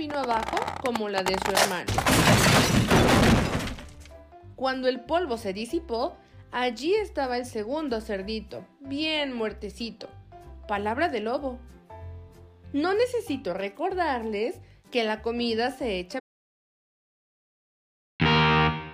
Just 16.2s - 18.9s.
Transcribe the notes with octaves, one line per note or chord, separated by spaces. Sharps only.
D#2 A#4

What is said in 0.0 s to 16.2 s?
vino abajo como la de su hermano. Cuando el polvo se disipó, allí estaba el segundo cerdito, bien muertecito. Palabra de lobo. No necesito recordarles que la comida se echa